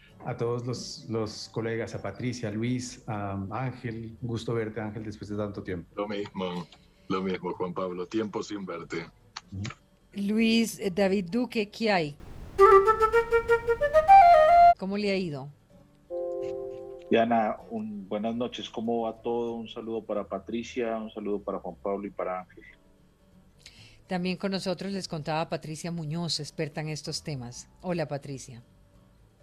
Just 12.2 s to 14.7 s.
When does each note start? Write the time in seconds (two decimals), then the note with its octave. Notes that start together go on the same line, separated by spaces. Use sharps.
12.59 G4
12.66 A4
12.72 G4
12.86 A4
13.00 A4
13.13 A#4
13.31 A#4
13.48 A#4
13.67 A#4
13.81 D5
13.94 D#5
14.08 G5
14.22 F5
14.34 D#5
14.49 F5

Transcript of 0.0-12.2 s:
a todos los, los, colegas, a Patricia, a Luis, a Ángel. Un gusto verte, Ángel, después de tanto tiempo. Lo mismo. Lo mismo, Juan Pablo, tiempo sin verte. Luis eh, David Duque, ¿qué hay?